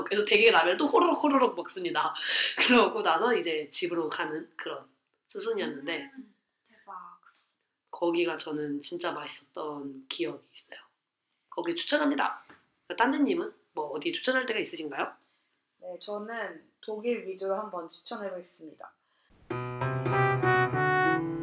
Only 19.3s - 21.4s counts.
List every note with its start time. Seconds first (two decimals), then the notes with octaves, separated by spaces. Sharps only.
19.50 B2
19.81 C3
20.05 B2
20.12 C3 G4
20.43 B2 F#4
20.73 D3 F#4
21.05 E3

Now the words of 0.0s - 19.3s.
그래서 대게 라면을 또 호로록 호로록 먹습니다. 그러고 나서 이제 집으로 가는 그런 수순이었는데 음, 대박. 거기가 저는 진짜 맛있었던 기억이 있어요. 거기 추천합니다. 딴지님은 뭐 어디 추천할 데가 있으신가요? 네, 저는 독일 위주로 한번 추천해보겠습니다.